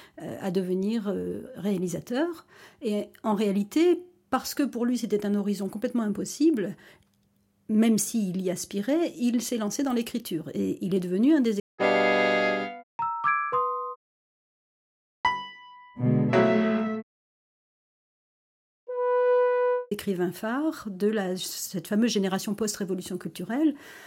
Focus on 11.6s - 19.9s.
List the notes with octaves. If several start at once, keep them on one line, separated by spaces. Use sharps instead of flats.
B2 G3 B3 D4 G4 G#4 F5
A#5 E6
D6 E6 G#6 D7
B4 C6 D#6
B5
B2 D3 G#3
A#1 F#3 A3 E4 E5
B4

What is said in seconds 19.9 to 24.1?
écrivains phares de la, cette fameuse génération post-révolution culturelle